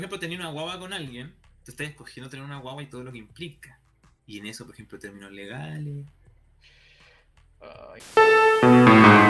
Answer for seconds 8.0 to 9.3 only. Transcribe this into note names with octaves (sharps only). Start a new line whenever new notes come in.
A4
B2
A2
G#2